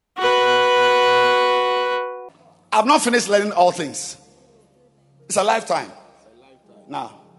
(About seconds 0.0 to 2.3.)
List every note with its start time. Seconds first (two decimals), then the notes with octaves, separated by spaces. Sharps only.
0.18 F#4 B4